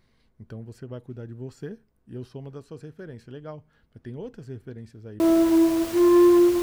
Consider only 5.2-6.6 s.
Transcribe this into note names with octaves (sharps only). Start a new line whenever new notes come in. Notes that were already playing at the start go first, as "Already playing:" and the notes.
Already playing: E4
F4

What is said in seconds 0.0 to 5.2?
Então você vai cuidar de você e eu sou uma das suas referências. Legal. Mas tem outras referências aí.